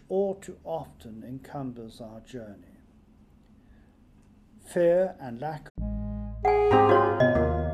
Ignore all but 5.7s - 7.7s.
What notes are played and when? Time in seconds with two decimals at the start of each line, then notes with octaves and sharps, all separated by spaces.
5.78 A1 G#3
6.45 G#4 F#5 G#5
6.71 G#2 C4 G4 A#5
6.89 F4 F#4 C#5
7.20 C3 B3 D#5
7.35 D#2 A#3 F4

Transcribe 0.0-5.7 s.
all too often encumbers our journey. Fear and lack